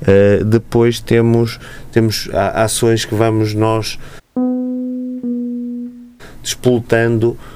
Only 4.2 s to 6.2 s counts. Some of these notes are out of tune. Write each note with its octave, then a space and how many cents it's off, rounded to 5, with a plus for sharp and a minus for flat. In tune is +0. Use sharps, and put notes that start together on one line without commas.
B3 +35
B3 -35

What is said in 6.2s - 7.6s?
disputando